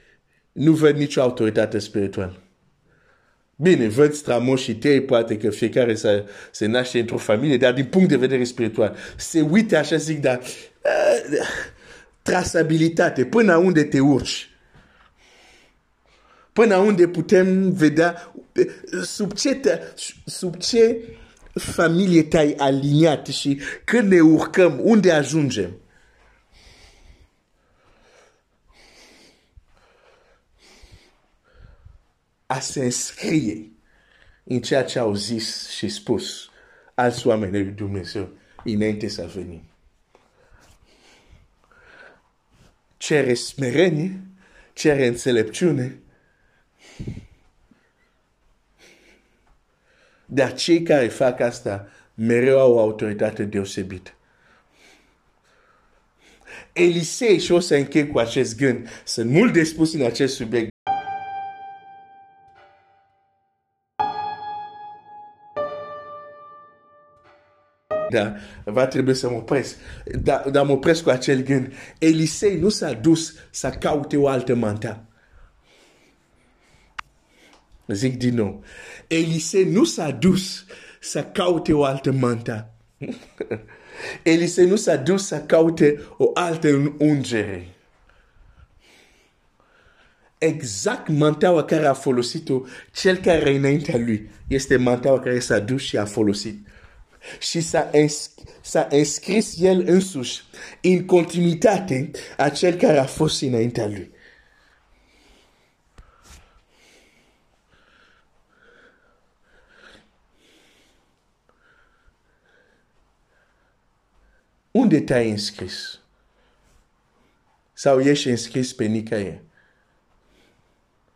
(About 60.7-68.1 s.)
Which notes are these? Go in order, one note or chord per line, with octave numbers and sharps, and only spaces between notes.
G5
G#5
D5
D#5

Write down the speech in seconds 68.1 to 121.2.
dar va trebui să mă opresc. Dar, dar mă opresc cu acel gând. Elisei nu s-a dus să caute o altă manta. Zic din nou. Elisei nu s-a dus să caute o altă manta. Elisei nu s-a dus să caute o altă ungere exact manteaua care a folosit-o cel care e înaintea lui. Este manteaua care s-a dus și a folosit. Și s-a, s-a înscris el însuși în continuitate a cel care a fost înaintea lui. Unde te-ai înscris? Sau ești înscris pe nicăieri?